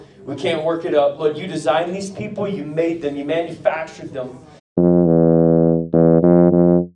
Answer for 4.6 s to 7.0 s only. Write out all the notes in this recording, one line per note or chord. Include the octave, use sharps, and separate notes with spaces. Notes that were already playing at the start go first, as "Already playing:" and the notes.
F2
E2
E2
F2
F2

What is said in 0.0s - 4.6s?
We can't work it up. Lord, you designed these people. You made them. You manufactured them.